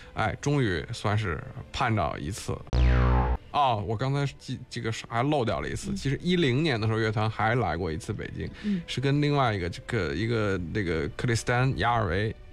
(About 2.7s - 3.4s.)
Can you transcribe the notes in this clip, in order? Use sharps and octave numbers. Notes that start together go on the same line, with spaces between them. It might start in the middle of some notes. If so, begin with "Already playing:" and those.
B1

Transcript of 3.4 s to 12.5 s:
啊！我刚才记这个还漏掉了一次。其实一零年的时候，乐团还来过一次北京，是跟另外一个这个一个那个克里斯丹雅尔维